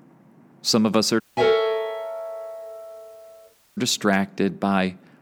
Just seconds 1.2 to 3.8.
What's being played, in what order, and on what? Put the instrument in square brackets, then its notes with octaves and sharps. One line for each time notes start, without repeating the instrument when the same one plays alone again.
[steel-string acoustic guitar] A4 A#4 C5 C#5 E5 G#5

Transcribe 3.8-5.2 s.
distracted by